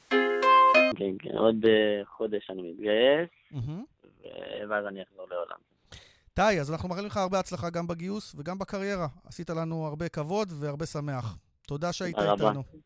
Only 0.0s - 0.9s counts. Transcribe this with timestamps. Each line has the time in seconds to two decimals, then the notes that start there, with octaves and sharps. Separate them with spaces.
0.11 C4 F4 G#4
0.42 C5
0.74 C4 F4 D#5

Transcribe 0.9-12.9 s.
כן, כן. עוד אה, חודש אני מתגייס, ואז אני אחזור להולנד. תאי, אז אנחנו מאחלים לך הרבה הצלחה גם בגיוס וגם בקריירה. עשית לנו הרבה כבוד והרבה שמח. תודה שהיית איתנו.